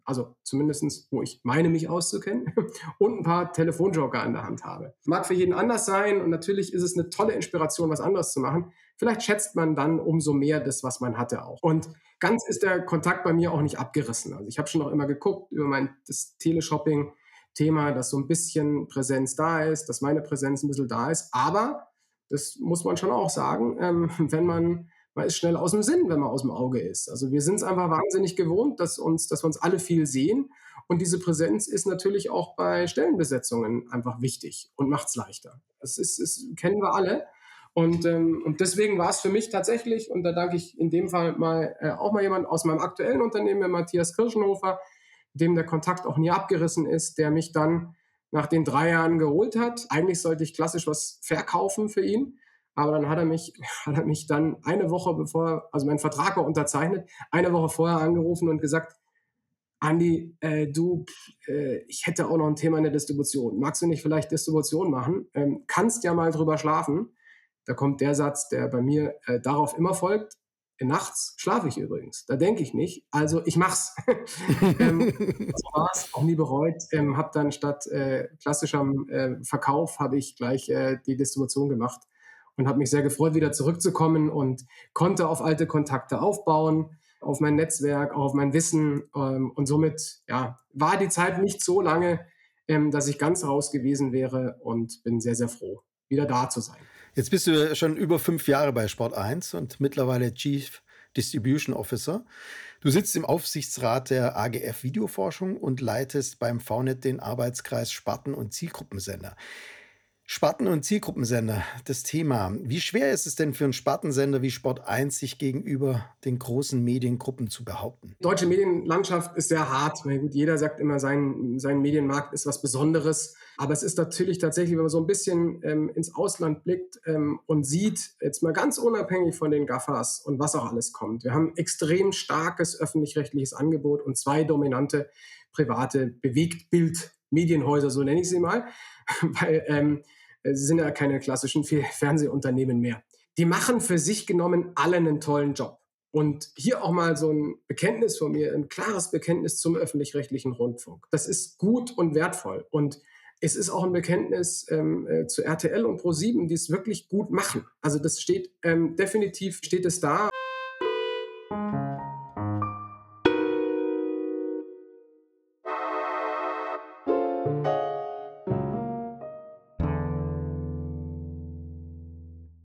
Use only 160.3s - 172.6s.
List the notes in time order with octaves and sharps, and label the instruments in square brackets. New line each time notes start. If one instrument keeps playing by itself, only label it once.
[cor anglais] C5
[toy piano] F#4 A4 [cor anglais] B4
[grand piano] G#3
C#3
A#5
G#2
D6
[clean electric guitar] D#4 F#4 A#4 B4
[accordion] D#4 F#4 A4 C5 D#5 E5
[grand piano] C#4 F4 A4 C5
D3
G#4 C#5 D#5 F5 F#5
C#2 F#3
A#3
D#5
[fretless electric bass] E2 D3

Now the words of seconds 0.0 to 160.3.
Also zumindestens, wo ich meine, mich auszukennen und ein paar Telefonjoker an der Hand habe. Mag für jeden anders sein und natürlich ist es eine tolle Inspiration, was anderes zu machen. Vielleicht schätzt man dann umso mehr das, was man hatte auch. Und ganz ist der Kontakt bei mir auch nicht abgerissen. Also ich habe schon noch immer geguckt über mein das Teleshopping. Thema, dass so ein bisschen Präsenz da ist, dass meine Präsenz ein bisschen da ist. Aber das muss man schon auch sagen, ähm, wenn man man ist schnell aus dem Sinn, wenn man aus dem Auge ist. Also wir sind es einfach wahnsinnig gewohnt, dass uns, dass wir uns alle viel sehen. Und diese Präsenz ist natürlich auch bei Stellenbesetzungen einfach wichtig und macht es leichter. Das ist, das kennen wir alle. Und, ähm, und deswegen war es für mich tatsächlich, und da danke ich in dem Fall mal äh, auch mal jemand aus meinem aktuellen Unternehmen, Matthias Kirschenhofer, dem der Kontakt auch nie abgerissen ist, der mich dann nach den drei Jahren geholt hat. Eigentlich sollte ich klassisch was verkaufen für ihn. Aber dann hat er mich, hat er mich dann eine Woche bevor, also mein Vertrag war unterzeichnet, eine Woche vorher angerufen und gesagt, Andi, äh, du, äh, ich hätte auch noch ein Thema in der Distribution. Magst du nicht vielleicht Distribution machen? Ähm, kannst ja mal drüber schlafen. Da kommt der Satz, der bei mir äh, darauf immer folgt. Nachts schlafe ich übrigens. Da denke ich nicht. Also ich mach's. ähm, das war's, auch nie bereut. Ähm, hab dann statt äh, klassischem äh, Verkauf habe ich gleich äh, die Distribution gemacht und habe mich sehr gefreut, wieder zurückzukommen und konnte auf alte Kontakte aufbauen, auf mein Netzwerk, auf mein Wissen ähm, und somit ja, war die Zeit nicht so lange, ähm, dass ich ganz raus gewesen wäre und bin sehr, sehr froh, wieder da zu sein. Jetzt bist du schon über fünf Jahre bei Sport 1 und mittlerweile Chief Distribution Officer. Du sitzt im Aufsichtsrat der AGF Videoforschung und leitest beim VNet den Arbeitskreis Sparten- und Zielgruppensender. Sparten- und Zielgruppensender, das Thema. Wie schwer ist es denn für einen Spartensender wie Sport 1, sich gegenüber den großen Mediengruppen zu behaupten? Deutsche Medienlandschaft ist sehr hart. Gut, jeder sagt immer, sein, sein Medienmarkt ist was Besonderes. Aber es ist natürlich tatsächlich, wenn man so ein bisschen ähm, ins Ausland blickt ähm, und sieht, jetzt mal ganz unabhängig von den Gaffers und was auch alles kommt. Wir haben extrem starkes öffentlich-rechtliches Angebot und zwei dominante private Bewegtbild-Medienhäuser, so nenne ich sie mal. weil ähm, sie sind ja keine klassischen Fernsehunternehmen mehr. Die machen für sich genommen alle einen tollen Job. Und hier auch mal so ein Bekenntnis von mir, ein klares Bekenntnis zum öffentlich-rechtlichen Rundfunk. Das ist gut und wertvoll. Und es ist auch ein Bekenntnis ähm, äh, zu RTL und Pro7, die es wirklich gut machen. Also das steht ähm, definitiv steht es da